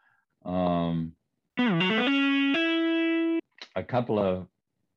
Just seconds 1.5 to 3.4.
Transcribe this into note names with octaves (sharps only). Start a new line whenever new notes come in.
B3
E3
F#3
A3
B3
C#4
E4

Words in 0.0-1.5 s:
Um,